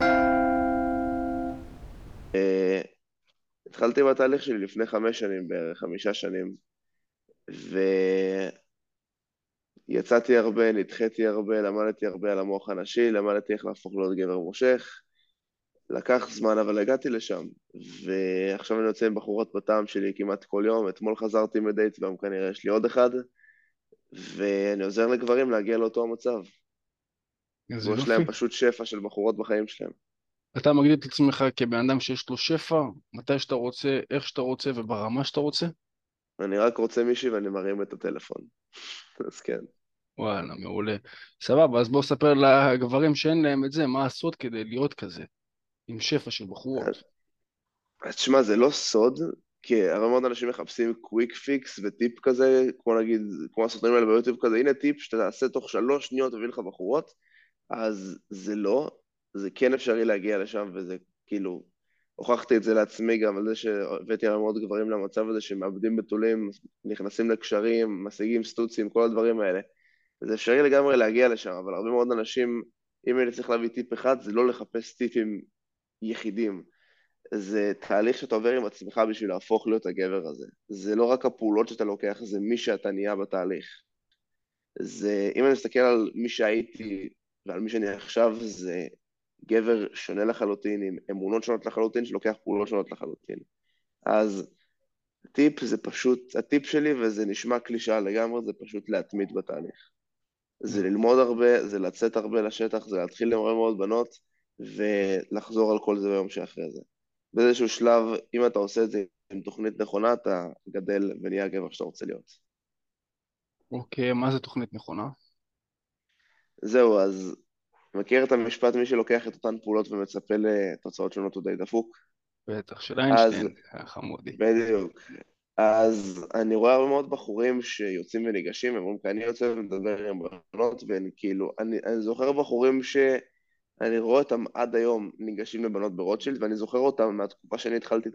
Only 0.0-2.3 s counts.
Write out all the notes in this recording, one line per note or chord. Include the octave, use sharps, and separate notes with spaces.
C4 E4 F5 G5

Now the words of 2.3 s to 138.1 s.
והתחלתי בתהליך שלי לפני חמש שנים בערך, חמישה שנים, ויצאתי הרבה, נדחיתי הרבה, למדתי הרבה על המוח הנשי, למדתי איך להפוך להיות גבר מושך. לקח זמן, אבל הגעתי לשם, ועכשיו אני יוצא עם בחורות בטעם שלי כמעט כל יום, אתמול חזרתי מדייט, והיום כנראה יש לי עוד אחד, ואני עוזר לגברים להגיע לאותו המצב. איזה יופי. יש להם פשוט שפע של בחורות בחיים שלהם. אתה מגדיר את עצמך כבן אדם שיש לו שפע, מתי שאתה רוצה, איך שאתה רוצה וברמה שאתה רוצה? אני רק רוצה מישהי ואני מרים את הטלפון. אז כן. וואלה, מעולה. סבבה, אז בוא ספר לגברים שאין להם את זה, מה לעשות כדי להיות כזה. עם שפע של בחורות. אז תשמע, זה לא סוד, כי הרבה מאוד אנשים מחפשים quick fix וטיפ כזה, כמו נגיד, כמו הסרטונים האלה ביוטיוב כזה, הנה טיפ שאתה תעשה תוך שלוש שניות תביא לך בחורות, אז זה לא, זה כן אפשרי להגיע לשם, וזה כאילו, הוכחתי את זה לעצמי גם על זה שהבאתי הרבה מאוד גברים למצב הזה שמאבדים בתולים, נכנסים לקשרים, משיגים סטוצים, כל הדברים האלה. זה אפשרי לגמרי להגיע לשם, אבל הרבה מאוד אנשים, אם אני צריך להביא טיפ אחד, זה לא לחפש טיפים יחידים. זה תהליך שאתה עובר עם עצמך בשביל להפוך להיות הגבר הזה. זה לא רק הפעולות שאתה לוקח, זה מי שאתה נהיה בתהליך. זה, אם אני מסתכל על מי שהייתי ועל מי שאני עכשיו, זה גבר שונה לחלוטין, עם אמונות שונות לחלוטין, שלוקח פעולות שונות לחלוטין. אז טיפ זה פשוט, הטיפ שלי, וזה נשמע קלישאה לגמרי, זה פשוט להתמיד בתהליך. זה ללמוד הרבה, זה לצאת הרבה לשטח, זה להתחיל עם הרבה מאוד בנות, ולחזור על כל זה ביום שאחרי זה. באיזשהו שלב, אם אתה עושה את זה עם תוכנית נכונה, אתה גדל ונהיה הגבר שאתה רוצה להיות. אוקיי, מה זה תוכנית נכונה? זהו, אז מכיר את המשפט מי שלוקח את אותן פעולות ומצפה לתוצאות שונות הוא די דפוק? בטח, של איינשטיין, חמודי. בדיוק. אז אני רואה הרבה מאוד בחורים שיוצאים וניגשים, הם אומרים, כי אני יוצא ומדבר עם בנות, ואני כאילו, אני, אני זוכר בחורים ש... אני רואה אותם עד היום ניגשים לבנות ברוטשילד, ואני זוכר אותם מהתקופה שאני התחלתי את